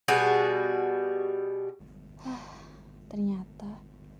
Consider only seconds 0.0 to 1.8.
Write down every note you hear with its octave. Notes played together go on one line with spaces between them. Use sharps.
B2 G3 F#4 G#4